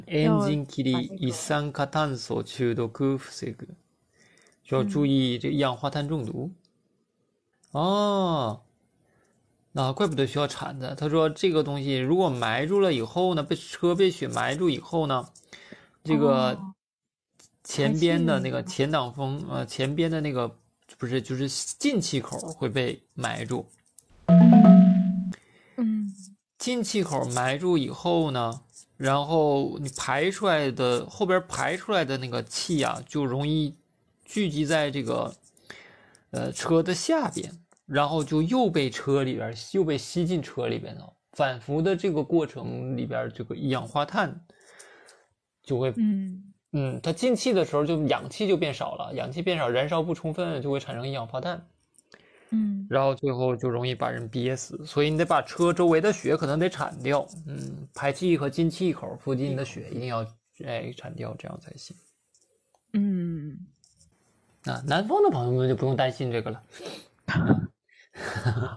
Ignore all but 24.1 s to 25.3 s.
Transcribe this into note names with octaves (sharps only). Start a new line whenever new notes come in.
F3
A#3
G#3
F#3